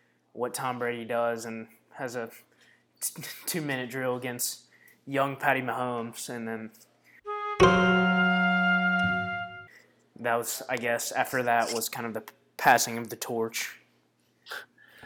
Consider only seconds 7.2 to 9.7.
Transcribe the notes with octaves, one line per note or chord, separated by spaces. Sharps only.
G#4
F#3 F#4 C5 F5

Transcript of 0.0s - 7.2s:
what Tom Brady does and has a two minute drill against young Patty Mahomes. And then